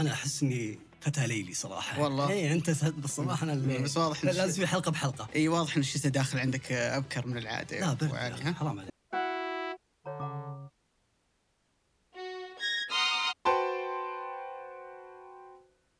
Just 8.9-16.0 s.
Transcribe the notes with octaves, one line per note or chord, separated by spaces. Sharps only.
E4 F#4 F#5
D3 C#5 A#5
C#3 F#5 A#5 D6
F#4
G#6 A#6
F#5 A#5 C6 D#6 F6
F#4 B4 C5 G5 A5 C6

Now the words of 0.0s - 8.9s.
أنا أحس إني فتى ليلي صراحة. والله. اي أنت بالصباح أنا اللي بس واضح لازم حلقة بحلقة. إي واضح ان الشتاء داخل عندك أبكر من العادة لا برد علي، حرام عليك.